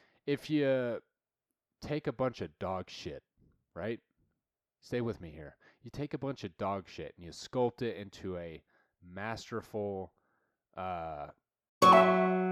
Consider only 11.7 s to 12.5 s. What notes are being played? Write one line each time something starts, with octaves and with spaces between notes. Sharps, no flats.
F#3 C#6
E5